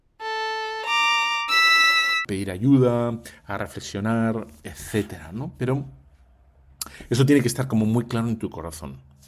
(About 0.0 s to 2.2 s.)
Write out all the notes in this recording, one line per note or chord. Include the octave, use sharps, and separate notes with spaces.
A4
A#5 D6
E6 B6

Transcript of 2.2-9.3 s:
pedir ayuda, a reflexionar, etcétera, ¿no? Pero eso tiene que estar como muy claro en tu corazón.